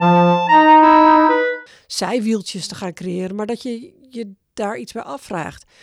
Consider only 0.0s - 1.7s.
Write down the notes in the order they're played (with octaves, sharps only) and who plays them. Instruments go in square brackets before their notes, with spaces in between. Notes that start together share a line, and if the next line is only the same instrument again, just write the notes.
[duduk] F3 [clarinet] A5
[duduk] D#4 [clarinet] A#5
[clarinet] E4
B4